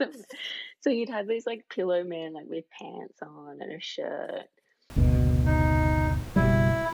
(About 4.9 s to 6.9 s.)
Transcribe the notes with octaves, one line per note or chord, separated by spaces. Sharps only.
F#1 D2 B2
D#4
F#1 B2 G3 E4